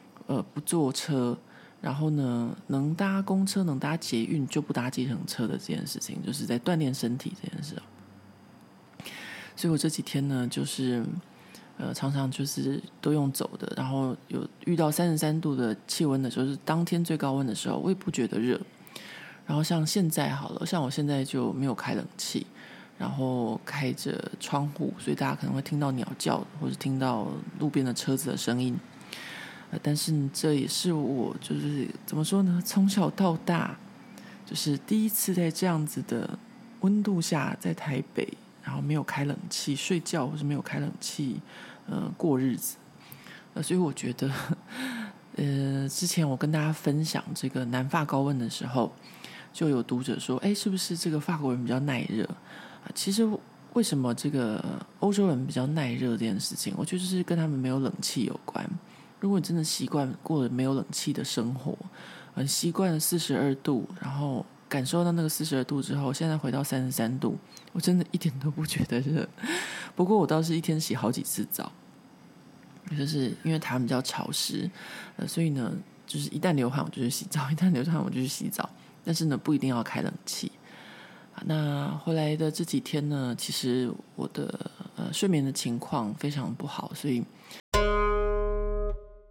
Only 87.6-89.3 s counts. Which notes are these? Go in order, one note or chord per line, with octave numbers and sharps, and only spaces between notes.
D1 G#3